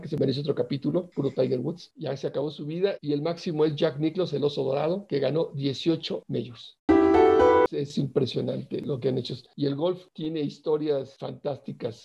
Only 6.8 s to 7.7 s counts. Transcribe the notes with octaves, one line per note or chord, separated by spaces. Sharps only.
E4 G4
F#4 A4
G4 B4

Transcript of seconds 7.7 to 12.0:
Es impresionante lo que han hecho. Y el golf tiene historias fantásticas.